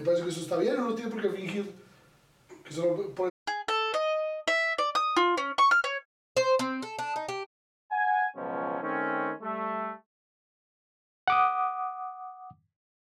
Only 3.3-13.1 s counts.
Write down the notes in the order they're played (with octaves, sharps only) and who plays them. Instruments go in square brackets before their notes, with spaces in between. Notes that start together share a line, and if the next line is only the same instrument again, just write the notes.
[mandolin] G#4
A4
D#5
E5
D5
D#6
F4
C#4
C#6
F6
C#5
[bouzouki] C5
C4
A4
D4
D#4
G4
[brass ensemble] F#5 G#5
C#2 B2 F3 F#3 C#4
D#3 A3 C4 C#4
G3 A3
[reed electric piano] F#5 D6 D#6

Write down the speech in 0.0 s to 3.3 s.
me parece que eso está bien, uno no tiene por qué fingir que solo por